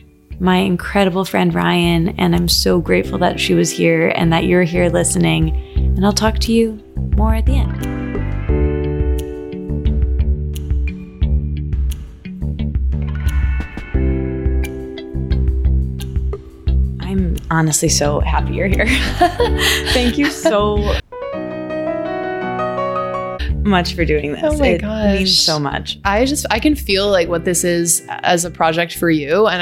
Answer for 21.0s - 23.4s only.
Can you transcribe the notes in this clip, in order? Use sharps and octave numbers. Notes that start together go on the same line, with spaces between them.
B4
C#5
B2 F#3 D#4 D#5
D#4 D#5
D#4 D#5
E4 E5
F#4 F#5
F#4 F#5
B2 F#3 F#4 F#5
D#5 D#6
C#5 C#6
D#5 D#6
C#5 C#6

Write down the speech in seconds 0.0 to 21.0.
my incredible friend Ryan, and I'm so grateful that she was here and that you're here listening. And I'll talk to you more at the end. Honestly so happy you're here. Thank you so